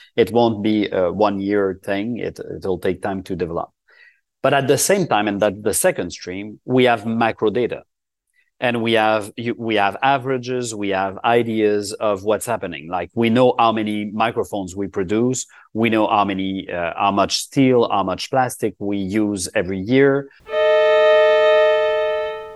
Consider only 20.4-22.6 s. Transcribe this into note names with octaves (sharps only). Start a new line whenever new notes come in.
A4 D#5